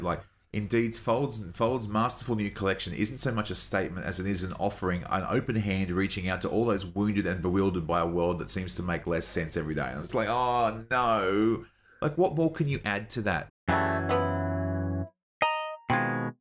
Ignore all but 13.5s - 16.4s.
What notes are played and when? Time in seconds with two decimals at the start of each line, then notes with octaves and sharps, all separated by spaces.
13.69 F#2 C#3 E3 F#3 G3 A3
14.09 F3 B3 E4
15.42 D#5 A#5
15.90 B2 D#3 G#3 C4 F4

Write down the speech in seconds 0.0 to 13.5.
Like Indeed's Folds Folds masterful new collection isn't so much a statement as it is an offering, an open hand reaching out to all those wounded and bewildered by a world that seems to make less sense every day. And it's like, oh no. Like, what more can you add to that?